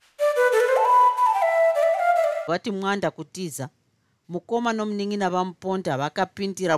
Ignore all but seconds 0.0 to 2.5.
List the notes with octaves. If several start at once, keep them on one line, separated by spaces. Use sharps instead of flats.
D5
B4
A4
B4
C5
A5
B5
B5
A5
G5
E5
D5
E5
G5
F5
E5
D5
E5